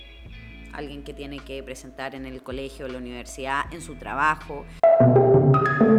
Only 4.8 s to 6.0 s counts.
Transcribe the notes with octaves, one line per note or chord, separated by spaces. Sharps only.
E5
B2
G4
C#3
D#6
G#6
A3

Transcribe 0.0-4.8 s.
Alguien que tiene que presentar en el colegio, la universidad, en su trabajo.